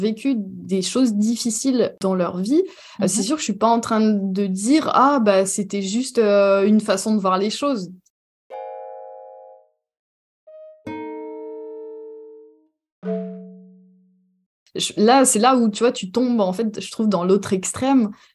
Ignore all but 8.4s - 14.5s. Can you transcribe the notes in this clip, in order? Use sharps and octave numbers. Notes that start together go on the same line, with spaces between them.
A#4 C5 D#5 F#5 G#5
D#5
D#4 A4
F#3 A4 E5